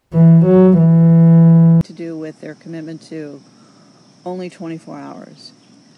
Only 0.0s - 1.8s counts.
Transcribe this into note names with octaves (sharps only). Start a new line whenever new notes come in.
E3
F#3
E3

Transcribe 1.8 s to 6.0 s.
to do with their commitment to only 24 hours.